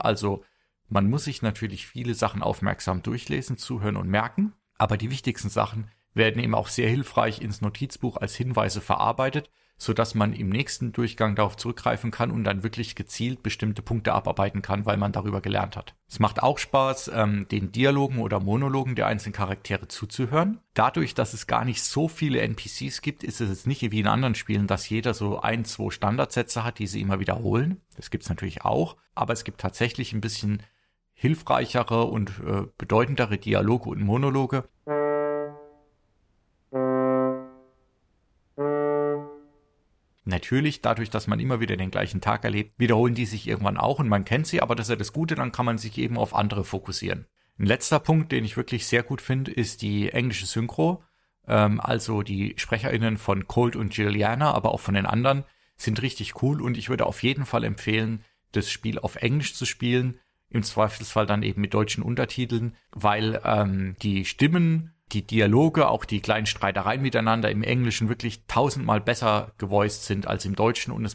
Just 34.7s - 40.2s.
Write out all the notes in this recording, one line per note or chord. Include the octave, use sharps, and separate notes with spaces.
D3
C3
D3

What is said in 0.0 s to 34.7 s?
Also man muss sich natürlich viele Sachen aufmerksam durchlesen, zuhören und merken. Aber die wichtigsten Sachen werden eben auch sehr hilfreich ins Notizbuch als Hinweise verarbeitet, so dass man im nächsten Durchgang darauf zurückgreifen kann und dann wirklich gezielt bestimmte Punkte abarbeiten kann, weil man darüber gelernt hat. Es macht auch Spaß, ähm, den Dialogen oder Monologen der einzelnen Charaktere zuzuhören. Dadurch, dass es gar nicht so viele NPCs gibt, ist es jetzt nicht wie in anderen Spielen, dass jeder so ein, zwei Standardsätze hat, die sie immer wiederholen. Das gibt's natürlich auch, aber es gibt tatsächlich ein bisschen hilfreichere und äh, bedeutendere Dialoge und Monologe.